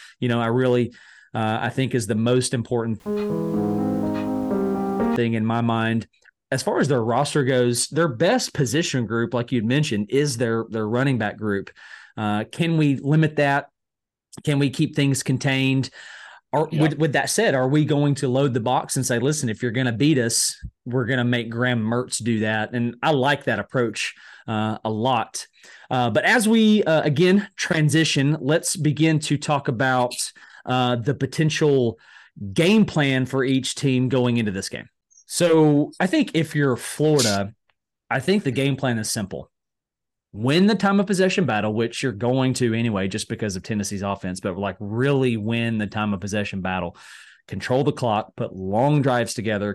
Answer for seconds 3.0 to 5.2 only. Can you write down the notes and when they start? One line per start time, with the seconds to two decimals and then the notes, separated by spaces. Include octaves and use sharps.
3.06 G#3
3.30 E3
3.54 G#2
3.78 C4
4.03 D#4
4.26 C4
4.51 G3
4.75 G4
5.00 A#3